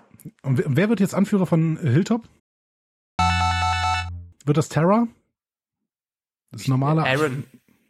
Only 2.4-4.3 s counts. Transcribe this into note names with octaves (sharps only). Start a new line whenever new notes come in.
F2 F#5 A5 E6